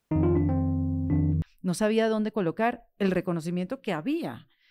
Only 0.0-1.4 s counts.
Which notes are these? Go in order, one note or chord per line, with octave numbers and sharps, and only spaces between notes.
F2 D#3 D#4
F4
D4
C4
F2 D#3 D4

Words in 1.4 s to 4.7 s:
No sabía dónde colocar el reconocimiento que había.